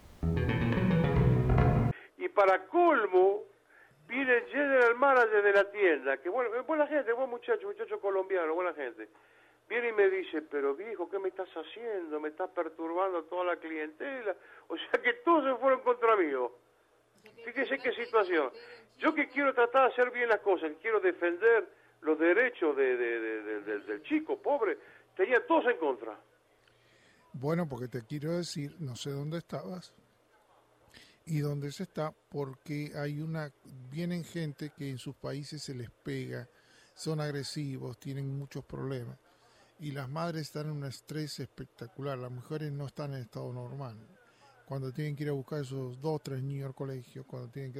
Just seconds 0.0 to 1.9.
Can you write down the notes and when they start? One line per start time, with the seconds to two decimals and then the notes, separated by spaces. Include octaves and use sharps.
0.23 E2
0.36 B2
0.48 A2
0.61 A#2
0.77 F#3
0.90 E3
1.04 C#3
1.16 B1
1.36 B2
1.48 E1
1.61 C#2
1.75 A#2